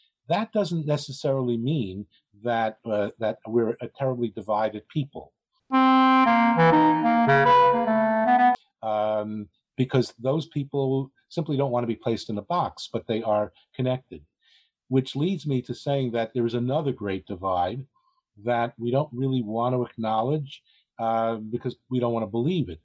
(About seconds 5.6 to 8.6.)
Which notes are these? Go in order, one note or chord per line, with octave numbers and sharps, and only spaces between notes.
C4
A#3
E3
D#4
A#3
C#3
B4
A#3
A3
B3
B3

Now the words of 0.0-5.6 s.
That doesn't necessarily mean that uh, that we're a terribly divided people.